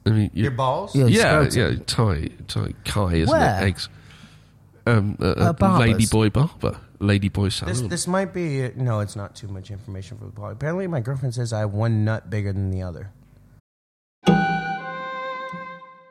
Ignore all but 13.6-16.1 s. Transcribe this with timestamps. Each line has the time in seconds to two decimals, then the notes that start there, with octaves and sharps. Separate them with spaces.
14.27 A1 G3 G#4 G5 F#6
14.82 C5